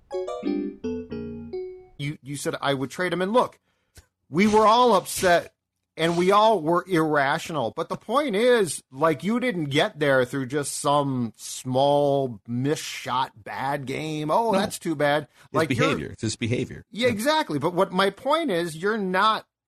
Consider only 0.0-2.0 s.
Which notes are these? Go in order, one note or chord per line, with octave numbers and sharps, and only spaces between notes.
F#4 C#5 G#5
B4 D5 D#5 F5 D6
G3 G#3 C4 D4 F4 G4
F2 B3 A4
F2 D3 A#3 G#4
F#4